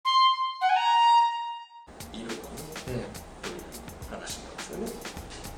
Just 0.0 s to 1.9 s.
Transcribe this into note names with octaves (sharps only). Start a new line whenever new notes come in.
C6
F#5
G#5
A#5